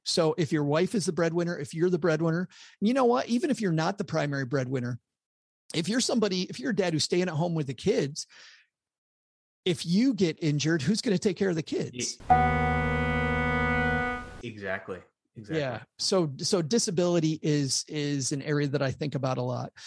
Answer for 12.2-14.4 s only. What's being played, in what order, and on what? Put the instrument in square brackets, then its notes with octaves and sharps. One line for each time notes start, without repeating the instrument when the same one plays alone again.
[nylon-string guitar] D#2 [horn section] A#3 B3 [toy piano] F#5